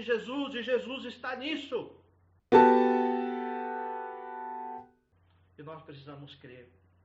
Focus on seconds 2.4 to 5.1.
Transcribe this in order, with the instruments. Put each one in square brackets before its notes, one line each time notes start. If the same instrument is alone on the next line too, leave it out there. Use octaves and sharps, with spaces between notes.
[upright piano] B3 F#4 G4 A4 A5